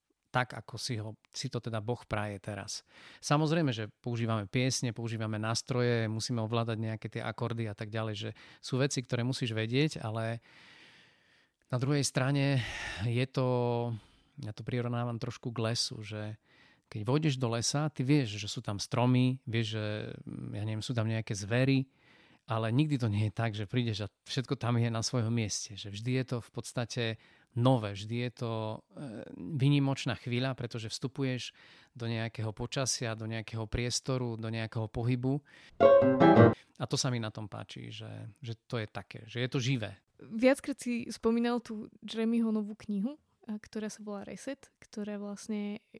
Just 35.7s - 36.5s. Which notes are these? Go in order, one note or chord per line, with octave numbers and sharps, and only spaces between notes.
C5 C#5 F5
C3
E3 G3 G5 G#5
G2 A#2 D#3 E3 G3